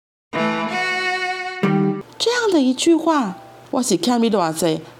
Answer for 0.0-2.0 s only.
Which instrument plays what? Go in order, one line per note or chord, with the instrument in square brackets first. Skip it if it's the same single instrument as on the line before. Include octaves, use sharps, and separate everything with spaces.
[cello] E3 A3
F#4
[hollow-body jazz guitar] D#3 G3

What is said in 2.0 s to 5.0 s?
这样的一句话：“我是欠你偌济，